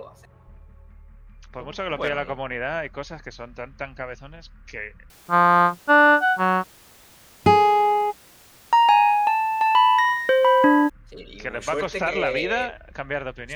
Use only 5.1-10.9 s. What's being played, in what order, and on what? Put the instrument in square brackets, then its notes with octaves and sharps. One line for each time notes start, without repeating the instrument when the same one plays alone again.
[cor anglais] F3
D4
F#5
F#3
[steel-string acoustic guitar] G#4
[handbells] A#5
G#5
A5
A5
B5
A#6
C5
B5
D4